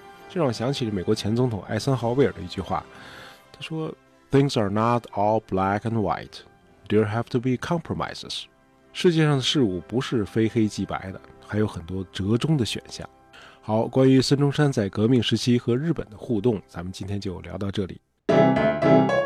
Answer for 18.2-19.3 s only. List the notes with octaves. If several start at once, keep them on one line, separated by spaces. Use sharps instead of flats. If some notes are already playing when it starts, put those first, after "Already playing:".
C3 E3 G3 E5
D2 E5
C3 E3 G3 E5
C#5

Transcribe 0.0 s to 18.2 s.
这让我想起了美国前总统艾森豪威尔的一句话，他说。Things are not all black and white. There have to be compromises. 世界上的事物不是非黑即白的，还有很多折中的选项。好，关于孙中山在革命时期和日本的互动，咱们今天就聊到这里。